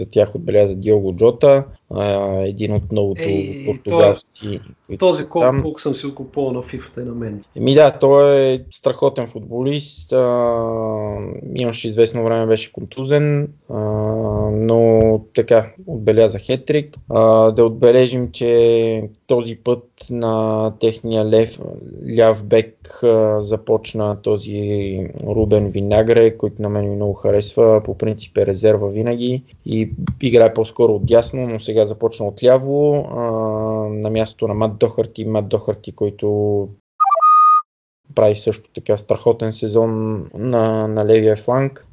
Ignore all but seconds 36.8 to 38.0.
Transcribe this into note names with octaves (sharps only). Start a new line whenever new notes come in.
D#6
G5
D6
E5
D#6